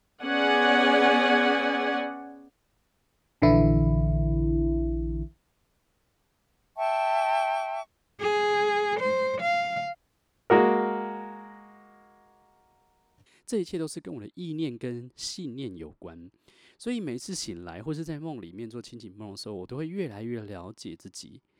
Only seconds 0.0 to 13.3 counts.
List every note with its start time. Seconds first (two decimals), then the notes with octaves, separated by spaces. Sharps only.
0.25 B3 C#4 G#4 D5 F#5 G#5
3.42 A#1 D3 E3 E4
6.76 E5 G5 A5 C#6
8.21 G#4
9.00 C5
9.41 F5
10.50 G#3 A#3 F#4 A#4